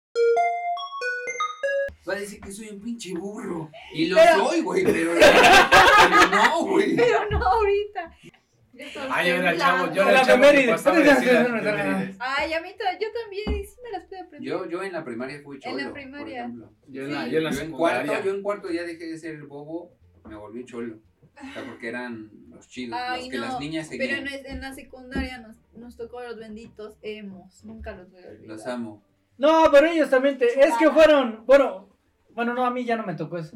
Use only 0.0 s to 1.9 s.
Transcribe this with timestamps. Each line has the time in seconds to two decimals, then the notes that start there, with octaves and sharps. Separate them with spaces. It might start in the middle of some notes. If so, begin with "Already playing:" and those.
0.15 A#4
0.37 F5
0.77 C#6
1.01 B4
1.27 C7
1.40 D#6
1.63 C#5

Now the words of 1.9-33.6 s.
va a decir que soy un pinche burro. Y lo Pero- soy, güey, pero, pero no, güey. Pero no ahorita. Ay, yo era chavo, yo La era de chavo que pasaba Pero. Ay, a mí yo también, sí me las pude aprender. Yo, yo en la primaria fui cholo. En la primaria. Yo en la, Sí. yo en la Yo en cuarto, secundaria. yo en cuarto ya dejé de ser bobo, me volví cholo. O sea, porque eran los chidos, Ay, los que no, las niñas Pero seguían. en, en la secundaria nos, nos tocó los benditos emos. Nunca los voy a olvidar. Los amo. No, pero ellos también, te- es que fueron, bueno, bueno, no, a mí ya no me tocó eso.